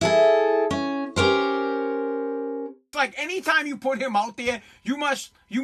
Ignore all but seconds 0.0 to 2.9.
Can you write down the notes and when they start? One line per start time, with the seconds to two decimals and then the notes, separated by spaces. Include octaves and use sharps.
0.01 E4 G#4 A4
0.71 C#4
1.16 C#4 G4 A#4 C5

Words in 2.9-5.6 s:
like anytime you put him out there, you must you